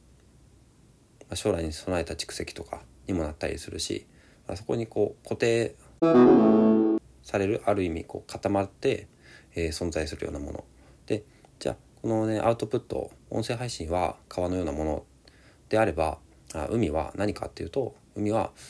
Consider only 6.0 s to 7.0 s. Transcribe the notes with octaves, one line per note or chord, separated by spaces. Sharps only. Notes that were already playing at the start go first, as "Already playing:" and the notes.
E3
B2
C#3
A2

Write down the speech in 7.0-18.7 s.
されるある意味こう固まって、えー、存在するようなもの。でじゃあこのねアウトプット音声配信は川のようなものであればあ海は何かっていうと海は、